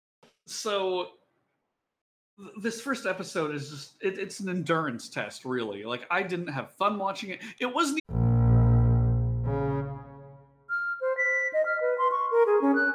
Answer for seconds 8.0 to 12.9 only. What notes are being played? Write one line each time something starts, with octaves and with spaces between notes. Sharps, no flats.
A#1
C#3
F6
C5
B6
D#5
F6
B4
C6
C#6
A#4
G#4
C#4
F#6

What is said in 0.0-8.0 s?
so this first episode is just it, it's an endurance test really. Like i didn't have fun watching it. It wasn't